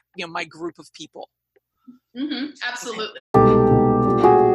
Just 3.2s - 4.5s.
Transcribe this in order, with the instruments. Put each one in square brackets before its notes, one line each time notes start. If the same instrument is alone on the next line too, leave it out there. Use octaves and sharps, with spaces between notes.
[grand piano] C2 B2 G#3 B3 D#4 [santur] G4 A4
[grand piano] C2 B2 G#3 B3 D#4
A#2 G3 B3 D4
[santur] F#4 G#4